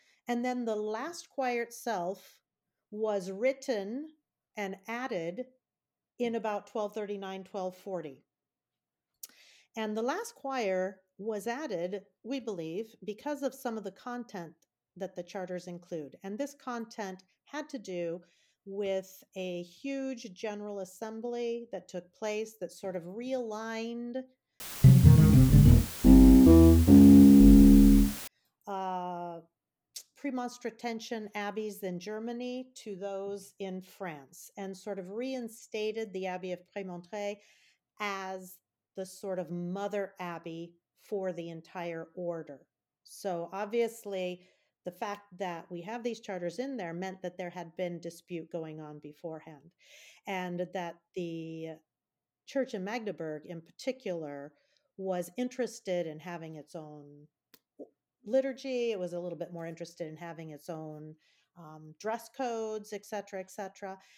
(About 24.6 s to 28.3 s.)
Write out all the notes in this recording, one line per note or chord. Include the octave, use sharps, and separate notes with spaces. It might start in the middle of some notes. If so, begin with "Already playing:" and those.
C3 F3 F#3
F2 B2 D#3 A3
C#2 G#2 D#3
F#1 C3
F#1 B1 G#2 D3
E1 A#2
G1 C2
E2 E3
C#2 F#2
G1
D#1